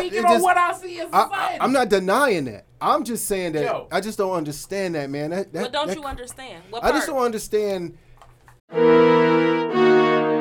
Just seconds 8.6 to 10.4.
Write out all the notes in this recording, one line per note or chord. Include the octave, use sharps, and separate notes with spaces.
E3 B3 E4 A#4
D#3 A#3 D#4 F#4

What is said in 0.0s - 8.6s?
it on just- what I see in I, society. I, am not denying that. I'm just saying that Yo. I just don't understand that, man. That, that, But don't that- you understand? What I just don't understand